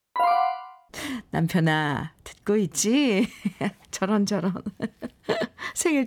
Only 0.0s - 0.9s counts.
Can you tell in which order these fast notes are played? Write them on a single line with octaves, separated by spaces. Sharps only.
B5 F5 C6 D6 F#5